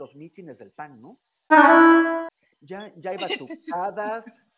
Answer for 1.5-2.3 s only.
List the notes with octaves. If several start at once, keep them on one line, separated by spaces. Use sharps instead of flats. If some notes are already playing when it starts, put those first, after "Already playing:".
D#4
D4
C#4
E4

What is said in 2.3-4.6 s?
Ya, ya hay batucadas,